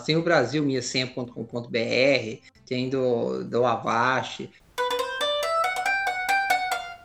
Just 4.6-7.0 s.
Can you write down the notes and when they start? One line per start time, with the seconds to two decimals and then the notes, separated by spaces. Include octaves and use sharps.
4.78 B4
4.90 B4
4.99 C5
5.21 D5
5.43 E5
5.64 F#5
5.76 F#5
5.86 G5
6.07 F#5
6.29 G5
6.50 F#5
6.72 F5